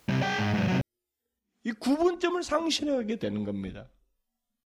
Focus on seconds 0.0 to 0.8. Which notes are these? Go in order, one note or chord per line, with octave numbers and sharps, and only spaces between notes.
C3 G3
G#4 G5
G#2
G#2 F#3
C3 F#3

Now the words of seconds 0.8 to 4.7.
이 구분점을 상실하게 되는 겁니다.